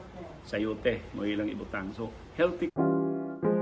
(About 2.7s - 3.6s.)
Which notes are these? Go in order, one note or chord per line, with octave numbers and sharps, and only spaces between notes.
E3 G3 C#4 F4
F3 G#3